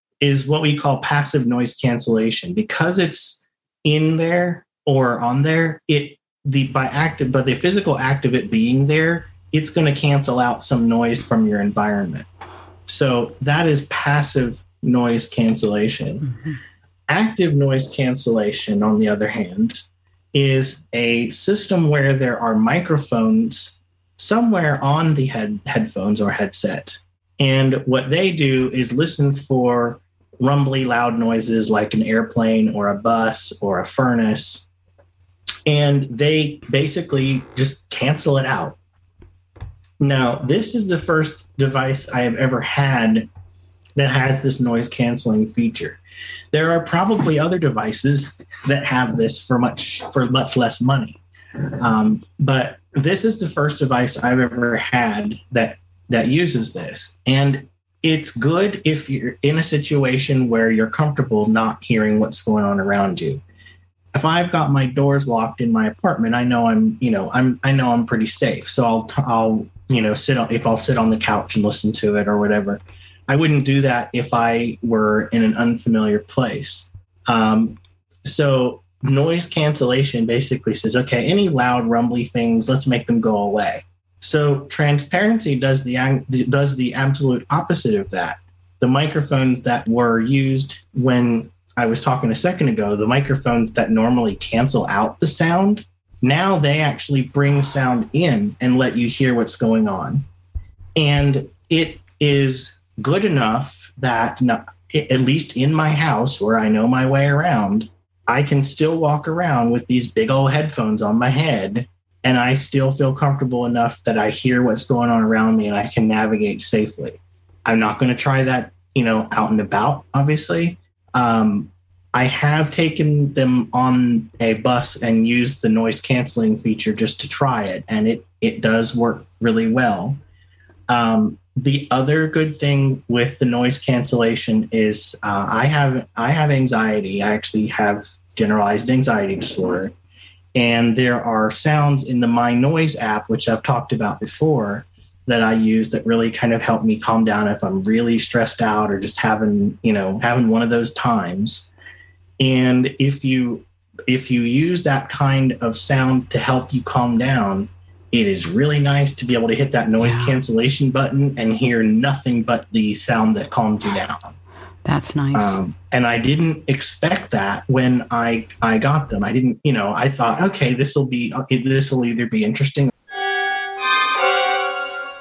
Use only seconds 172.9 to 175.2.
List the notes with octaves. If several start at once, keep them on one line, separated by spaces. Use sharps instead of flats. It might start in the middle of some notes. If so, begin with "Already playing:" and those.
G4 F#5 G#6
C6 D6 D#6 G6 A6 C7
G4 C5 C#5 F#5 D6 F6
C#5 F6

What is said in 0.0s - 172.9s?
is what we call passive noise cancellation because it's in there or on there it the by active but the physical act of it being there it's going to cancel out some noise from your environment. So that is passive noise cancellation. Mm-hmm. Active noise cancellation on the other hand is a system where there are microphones somewhere on the head headphones or headset. And what they do is listen for rumbly loud noises like an airplane or a bus or a furnace and they basically just cancel it out. Now this is the first device i have ever had that has this noise canceling feature. There are probably other devices that have this for much for much less money. Um, but this is the first device i've ever had that that uses this. And it's good if you're in a situation where you're comfortable not hearing what's going on around you if i've got my doors locked in my apartment i know i'm you know i'm i know i'm pretty safe. So i'll i'll you know sit on if i'll sit on the couch and listen to it or whatever. I wouldn't do that if i were in an unfamiliar place. Um, so noise cancellation basically says okay any loud rumbly things let's make them go away. So transparency does the does the absolute opposite of that. The microphones that were used when I was talking a second ago, the microphones that normally cancel out the sound, now they actually bring sound in and let you hear what's going on. And it is good enough that not, at least in my house where I know my way around, I can still walk around with these big old headphones on my head and I still feel comfortable enough that I hear what's going on around me and I can navigate safely. I'm not going to try that, you know, out and about, obviously. Um, I have taken them on a bus and used the noise canceling feature just to try it, and it it does work really well. Um, the other good thing with the noise cancellation is uh, I have I have anxiety. I actually have generalized anxiety disorder, and there are sounds in the My Noise app, which I've talked about before, that I use that really kind of help me calm down if I'm really stressed out or just having you know having one of those times. And if you if you use that kind of sound to help you calm down, it is really nice to be able to hit that noise yeah. cancellation button and hear nothing but the sound that calms you down. That's nice. Um, and I didn't expect that when I I got them. I didn't, you know, I thought, okay, this will be this will either be interesting